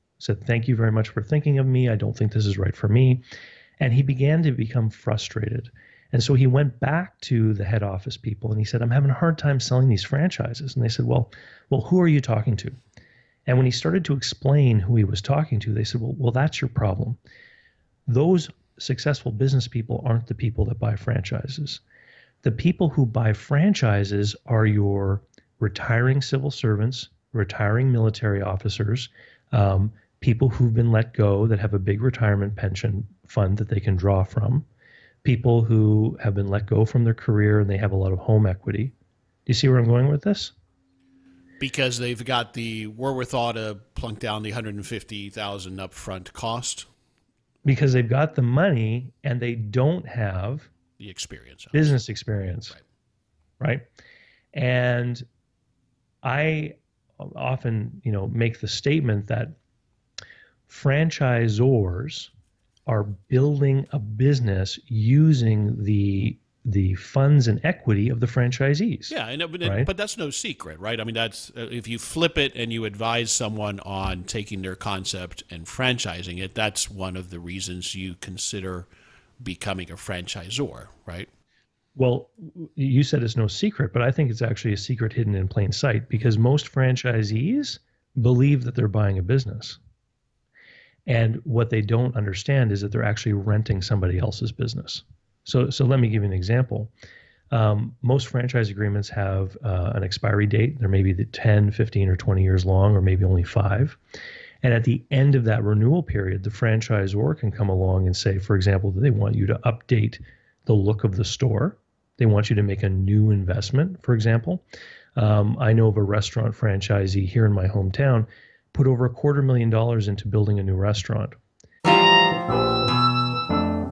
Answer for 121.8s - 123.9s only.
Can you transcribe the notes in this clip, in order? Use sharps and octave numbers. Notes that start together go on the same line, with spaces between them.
A2 E3 F3 G3 E4 F4 A#5
A#1 G4 B4 E6
E2 B2
F2 A3 D4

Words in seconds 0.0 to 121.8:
Said, Thank you very much for thinking of me. I don't think this is right for me. And he began to become frustrated. And so he went back to the head office people and he said, I'm having a hard time selling these franchises. And they said, Well, well, who are you talking to? And when he started to explain who he was talking to, they said, Well, well, that's your problem. Those successful business people aren't the people that buy franchises the people who buy franchises are your retiring civil servants, retiring military officers, um, people who've been let go that have a big retirement pension fund that they can draw from, people who have been let go from their career and they have a lot of home equity. Do you see where I'm going with this? Because they've got the wherewithal to plunk down the 150,000 upfront cost, Because they've got the money and they don't have the experience. business experience. Right. Right. And I often, you know, make the statement that franchisors are building a business using the the funds and equity of the franchisees. Yeah, and, but, Right. but that's no secret, right? I mean, that's if you flip it and you advise someone on taking their concept and franchising it, that's one of the reasons you consider becoming a franchisor, right? Well, you said it's no secret, but I think it's actually a secret hidden in plain sight because most franchisees believe that they're buying a business. And what they don't understand is that they're actually renting somebody else's business. So, so let me give you an example. Um, most franchise agreements have uh, an expiry date. They're maybe the 10, 15, or 20 years long, or maybe only five. And at the end of that renewal period, the franchisor can come along and say, for example, that they want you to update the look of the store. They want you to make a new investment, for example. Um, I know of a restaurant franchisee here in my hometown put over a quarter million dollars into building a new restaurant.